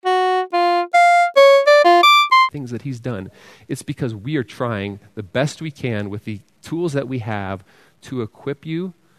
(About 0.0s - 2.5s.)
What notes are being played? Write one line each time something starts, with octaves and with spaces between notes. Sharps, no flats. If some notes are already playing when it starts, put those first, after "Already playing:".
F#4
F4
F5
C#5
D5
F4
D6
C6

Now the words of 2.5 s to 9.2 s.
things that he's done. It's because we are trying the best we can with the tools that we have to equip you